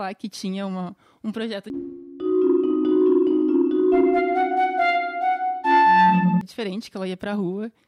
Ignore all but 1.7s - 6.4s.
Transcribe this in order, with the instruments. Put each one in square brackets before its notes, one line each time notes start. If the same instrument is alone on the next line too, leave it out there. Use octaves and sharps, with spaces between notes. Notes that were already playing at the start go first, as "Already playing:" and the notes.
Already playing: [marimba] C#4 F4
D#4 F#4
C#4 F4
C4 D#4
D#4 F#4
C#4 F4
C4 D#4
C#4 F4
D#4 F#4
[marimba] C#4 F4 [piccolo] F5
[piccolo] F5
F#5
F#5
F5
F#5
[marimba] C#4 F4 [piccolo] A5
[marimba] F#3
F3 A3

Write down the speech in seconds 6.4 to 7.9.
diferente, que ela ia pra rua